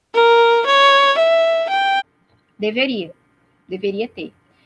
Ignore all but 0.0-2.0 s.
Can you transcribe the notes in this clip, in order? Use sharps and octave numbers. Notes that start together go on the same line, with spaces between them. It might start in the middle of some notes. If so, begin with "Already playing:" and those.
A#4
C#5
E5
G5